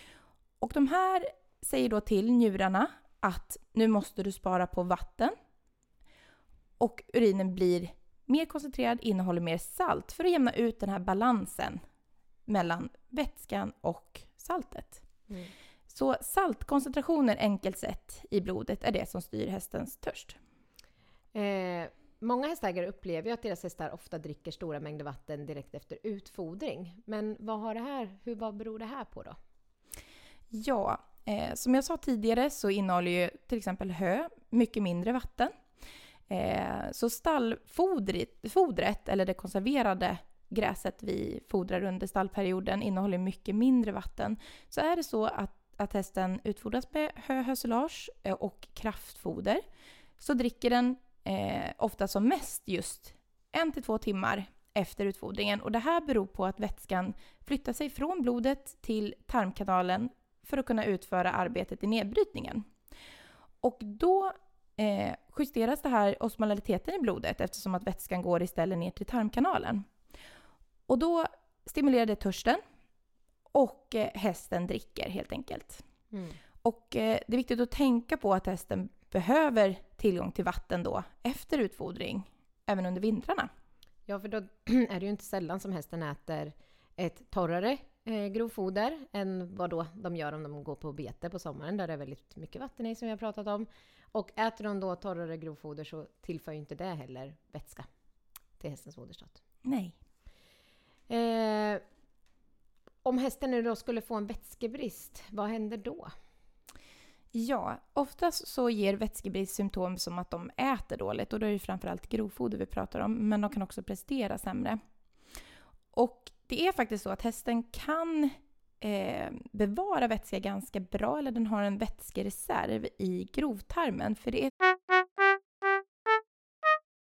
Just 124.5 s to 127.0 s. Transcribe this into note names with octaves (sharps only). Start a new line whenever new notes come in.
F#4
F#4
G4
G4
A4
D#5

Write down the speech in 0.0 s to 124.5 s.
Och de här säger då till njurarna att nu måste du spara på vatten. Och urinen blir mer koncentrerad, innehåller mer salt för att jämna ut den här balansen mellan vätskan och saltet. Mm. Så saltkoncentrationer enkelt sett i blodet är det som styr hästens törst. Eh, många hästägare upplever ju att deras hästar ofta dricker stora mängder vatten direkt efter utfodring. Men vad, har det här, hur, vad beror det här på då? Ja, eh, som jag sa tidigare så innehåller ju till exempel hö mycket mindre vatten. Eh, så stallfodret, eller det konserverade gräset vi fodrar under stallperioden innehåller mycket mindre vatten. Så är det så att, att hästen utfodras med hö, hösilage eh, och kraftfoder så dricker den eh, ofta som mest just en till två timmar efter utfodringen. Och det här beror på att vätskan flyttar sig från blodet till tarmkanalen för att kunna utföra arbetet i nedbrytningen. Och då eh, justeras det här osmolariteten i blodet eftersom att vätskan går istället ner till tarmkanalen. Och då stimulerar det törsten och eh, hästen dricker helt enkelt. Mm. Och eh, det är viktigt att tänka på att hästen behöver tillgång till vatten då efter utfodring, även under vintrarna. Ja, för då är det ju inte sällan som hästen äter ett torrare eh, grovfoder än vad då de gör om de går på bete på sommaren där det är väldigt mycket vatten i som vi har pratat om. Och äter de då torrare grovfoder så tillför ju inte det heller vätska till hästens foderstat. Nej. Eh, om hästen nu då skulle få en vätskebrist, vad händer då? Ja, oftast så ger vätskebrist symptom som att de äter dåligt och då är det framförallt grovfoder vi pratar om, men de kan också prestera sämre. Och det är faktiskt så att hästen kan eh, bevara vätska ganska bra, eller den har en vätskereserv i grovtarmen, för det är